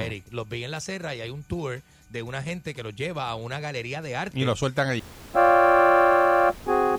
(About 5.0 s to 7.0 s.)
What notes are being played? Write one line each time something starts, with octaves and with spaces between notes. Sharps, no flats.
F4 C#5 D5 F5 G5 E6
C4 F#4 G#4 G#5